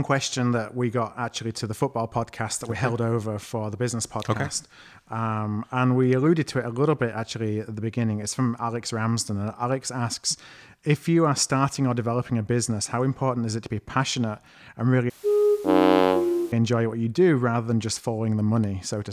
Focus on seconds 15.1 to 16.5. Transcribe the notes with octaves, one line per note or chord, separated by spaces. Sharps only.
G#4
F#2 D#4
F4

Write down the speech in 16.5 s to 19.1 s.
enjoy what you do rather than just following the money, so to